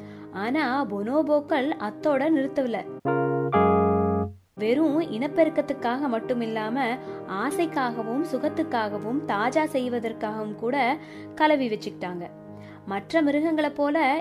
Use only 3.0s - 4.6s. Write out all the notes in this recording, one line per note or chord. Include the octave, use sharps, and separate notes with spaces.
C#3 F4 A#4
F#2 G#3 G#4 F5 D6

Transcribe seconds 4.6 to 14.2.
வெறும் இனப்பெருக்கத்துக்காக மட்டும் இல்லாம ஆசைக்காகவும் சுகத்துக்காகவும் தாஜா செய்வதற்காகவும் கூட கலவி வச்சுக்கிட்டாங்க. மற்ற மிருகங்களை போல